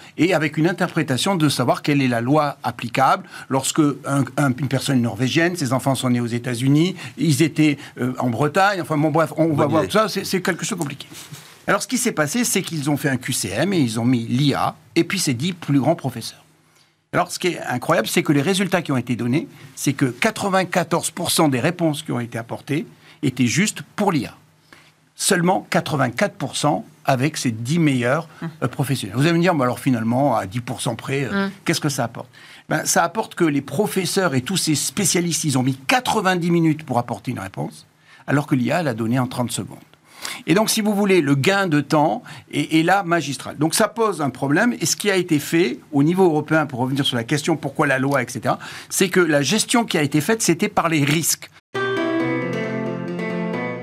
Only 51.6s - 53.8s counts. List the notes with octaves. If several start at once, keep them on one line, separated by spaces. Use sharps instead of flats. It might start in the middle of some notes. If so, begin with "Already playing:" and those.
B2 G4
B2 E4
C3 B3
F3
A3
C3
F3
F3
A3
F3
B2 B3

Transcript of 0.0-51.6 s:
et avec une interprétation de savoir quelle est la loi applicable lorsque une personne norvégienne, ses enfants sont nés aux États-Unis, ils étaient euh, en Bretagne, enfin bon bref, on va voir tout ça, c'est quelque chose de compliqué. Alors ce qui s'est passé, c'est qu'ils ont fait un QCM et ils ont mis l'IA et puis ces dix plus grands professeurs. Alors ce qui est incroyable, c'est que les résultats qui ont été donnés, c'est que 94% des réponses qui ont été apportées étaient justes pour l'IA. Seulement 84% avec ces 10 meilleurs euh, professionnels. Vous allez me dire, mais alors finalement, à 10% près, euh, Hum. qu'est-ce que ça apporte? Ben, Ça apporte que les professeurs et tous ces spécialistes, ils ont mis 90 minutes pour apporter une réponse, alors que l'IA l'a donné en 30 secondes. Et donc, si vous voulez, le gain de temps est, est là magistral. Donc, ça pose un problème. Et ce qui a été fait au niveau européen, pour revenir sur la question pourquoi la loi, etc., c'est que la gestion qui a été faite, c'était par les risques.